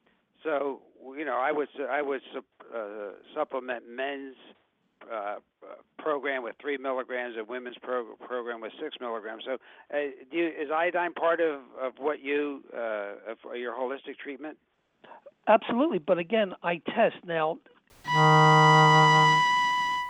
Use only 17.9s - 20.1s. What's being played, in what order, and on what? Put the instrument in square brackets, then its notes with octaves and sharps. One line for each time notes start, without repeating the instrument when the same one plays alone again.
[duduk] D#3 [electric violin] B5